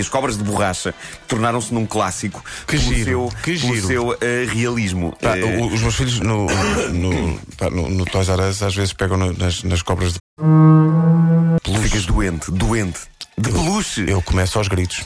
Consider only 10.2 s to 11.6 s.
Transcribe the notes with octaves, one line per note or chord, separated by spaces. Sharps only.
D#3
E3